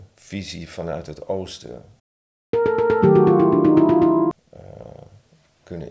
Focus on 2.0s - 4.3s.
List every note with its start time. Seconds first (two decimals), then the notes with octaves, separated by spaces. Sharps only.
2.53 A#4
2.66 A4
2.78 A#4
2.90 A4
3.02 D#3 F#3 A3 G4
3.15 F#4
3.27 F4
3.40 E4
3.52 D4
3.65 D#4
3.77 E4
3.89 F4
4.02 E4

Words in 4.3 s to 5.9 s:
eh, kunnen